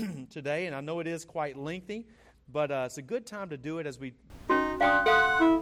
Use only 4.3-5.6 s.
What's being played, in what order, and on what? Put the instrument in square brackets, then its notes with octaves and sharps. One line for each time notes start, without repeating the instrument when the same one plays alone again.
[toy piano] C#4 F#4 [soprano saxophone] D#4
[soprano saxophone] D4 [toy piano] F5 G5 D#6 [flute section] C6 F#6
[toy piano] A4 F5 D#6 [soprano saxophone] F#5
[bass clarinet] E4